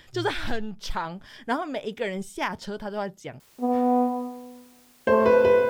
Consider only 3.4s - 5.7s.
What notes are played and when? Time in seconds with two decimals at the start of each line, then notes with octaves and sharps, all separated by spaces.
3.60 B3
5.07 A3 C5
5.26 B4
5.45 B4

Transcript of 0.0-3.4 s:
就是很长。然后每一个人下车，他都要讲。